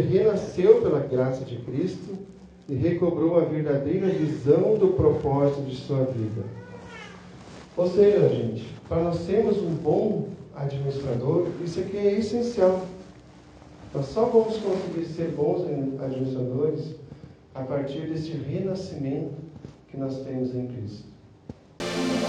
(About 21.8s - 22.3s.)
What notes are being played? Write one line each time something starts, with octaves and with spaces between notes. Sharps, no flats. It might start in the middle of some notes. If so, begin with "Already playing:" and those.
Already playing: A#2 F3 A3 C4 D5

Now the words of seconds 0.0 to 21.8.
renasceu pela graça de Cristo e recobrou a verdadeira visão do propósito de sua vida. Ou seja, gente, para nós sermos um bom administrador, isso aqui é essencial. Nós só vamos conseguir ser bons administradores a partir desse renascimento que nós temos em Cristo.